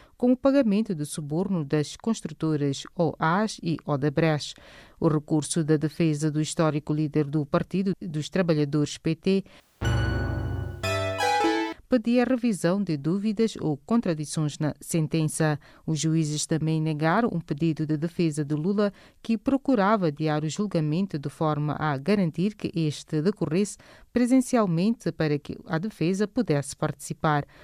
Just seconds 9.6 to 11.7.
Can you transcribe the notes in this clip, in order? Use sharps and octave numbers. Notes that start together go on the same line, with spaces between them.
C2 F#2 A#2 F#6
G2 E5 A6 D#7
B4 G5 G#5 B5
E4 A4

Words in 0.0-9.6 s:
com o pagamento de suborno das construtoras OAS e Odebrecht. O recurso da defesa do histórico líder do Partido dos Trabalhadores PT